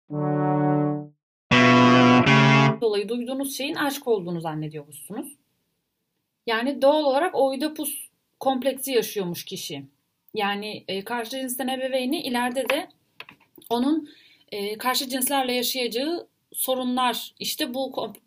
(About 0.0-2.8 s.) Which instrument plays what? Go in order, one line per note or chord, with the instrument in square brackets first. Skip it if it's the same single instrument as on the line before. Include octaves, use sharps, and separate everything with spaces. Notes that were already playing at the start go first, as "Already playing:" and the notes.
[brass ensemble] D3 F#3
[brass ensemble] A#1 F4 E5 [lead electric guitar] B2
[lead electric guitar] C#3 [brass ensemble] A3 G4